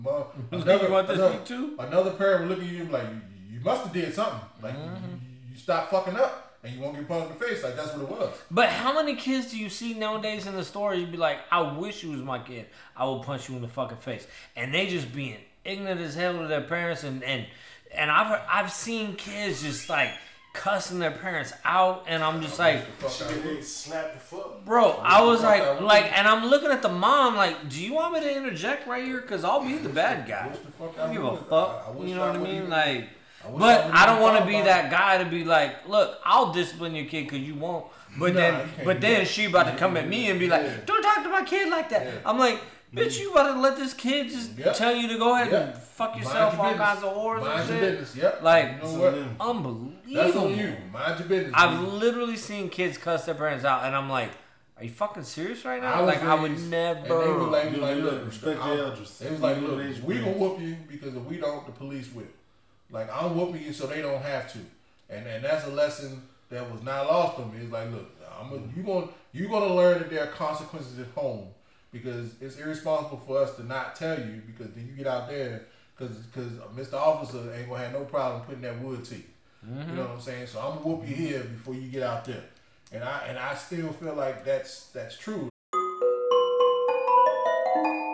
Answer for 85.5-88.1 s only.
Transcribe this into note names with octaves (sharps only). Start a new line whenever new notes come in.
F#4 D#6
B4
B4 C6
B4 C6
C5 A5
B5
C5
D#5
C5 E5
F#5
D#4
A5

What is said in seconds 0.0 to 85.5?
Mo- another, You want this another, too? another parent would look at you and be like, you, you must have did something. Like Mm-hmm. you, you stop fucking up and you won't get punched in the face. Like that's what it was. But how many kids do you see nowadays in the store? You'd be like, I wish you was my kid. I will punch you in the fucking face. And they just being ignorant as hell to their parents and and and I've I've seen kids just like cussing their parents out and I'm just like Fuck out of They the foot. Bro, I was like, like, and I'm looking at the mom, like, do you want me to interject right here? Cause I'll be the bad guy. Wish the fuck I don't give a would. I- I fuck. You know what I mean? Like, I but I don't want to be that guy to be like, look, I'll discipline your kid because you won't. But Nah, you then, but then she about to come at me and be like, Yeah. don't talk to my kid like that. Yeah. I'm like, bitch, mm-hmm. you about to let this kid just Yep. tell you to go ahead Yep. and fuck yourself your all business. kinds of whores Mind and your shit. business. Yep. Like, you know So what? then- Unbelievable. That's on you. Mind your business. I've dude. literally seen kids cuss their parents out, and I'm like, "Are you fucking serious right now?" I was like, I would never. And they were like, like, look, look, respect I'm- your elders. They was like, look, we gonna whoop you because if we don't, the police will. Like I'm whooping you so they don't have to, and and that's a lesson that was not lost on me. It's like, look, I'm a, you gonna you gonna learn that there are consequences at home because it's irresponsible for us to not tell you because then you get out there because because Mr. Officer ain't gonna have no problem putting that wood to you. You mm-hmm. know what I'm saying? So I'm gonna whoop you here before you get out there. And I and I still feel like that's that's true.